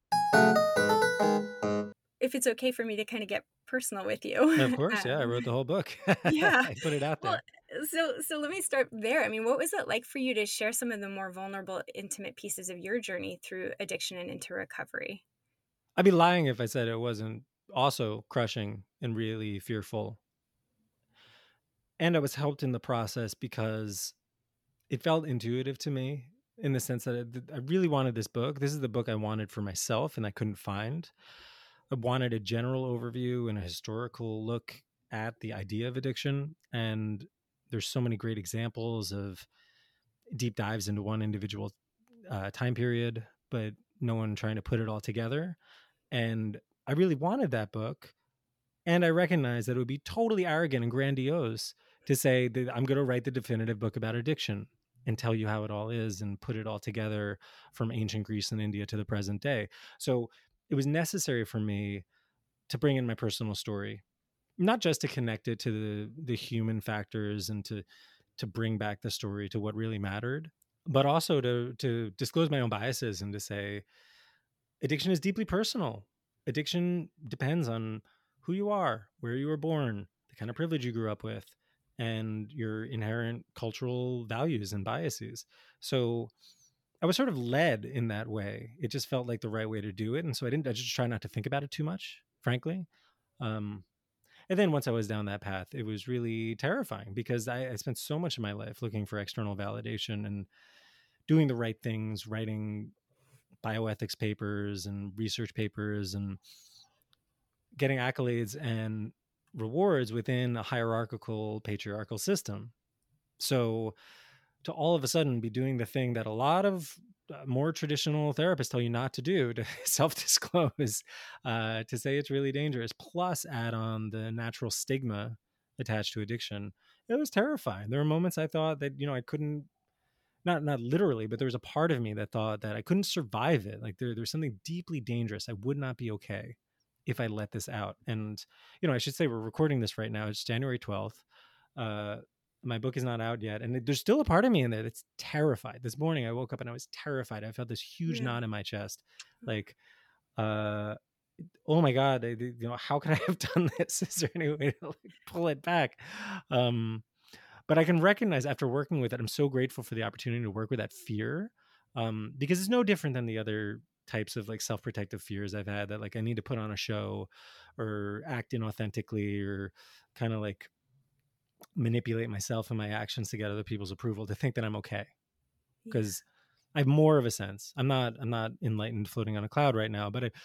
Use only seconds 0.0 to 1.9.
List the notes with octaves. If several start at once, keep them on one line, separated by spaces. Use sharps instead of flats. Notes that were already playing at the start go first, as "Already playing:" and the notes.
G#5
C#3 F#3 A3 F#5
D#5
G#2 B4
A4
B4
D#3 G#3
G#2